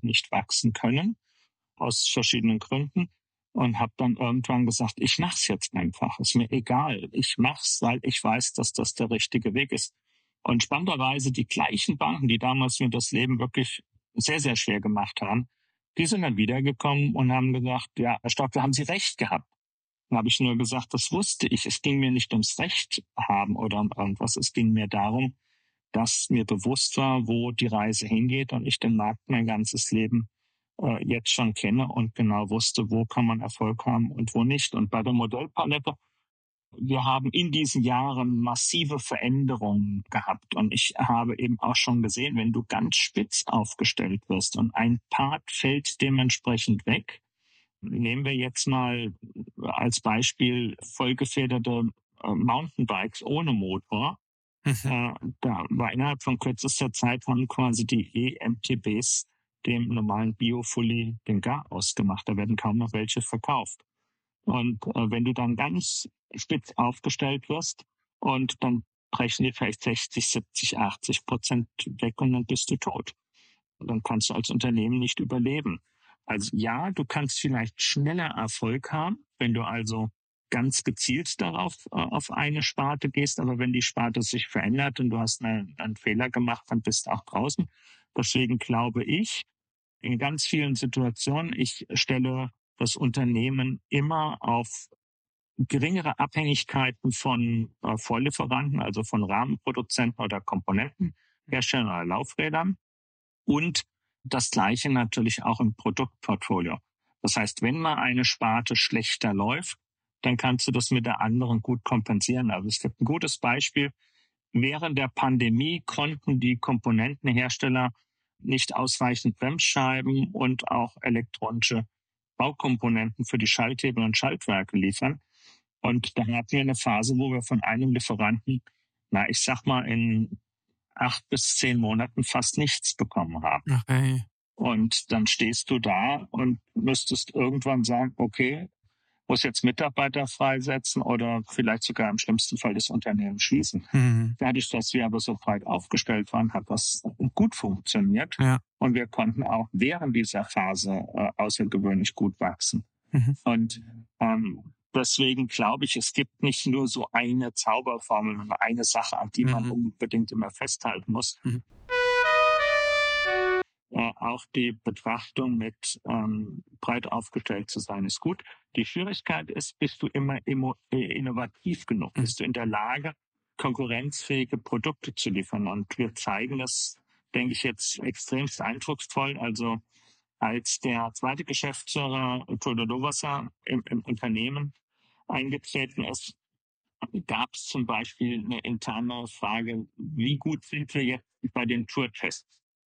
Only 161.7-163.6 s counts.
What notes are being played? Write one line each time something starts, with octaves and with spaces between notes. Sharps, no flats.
B4
D#5
D5
F#4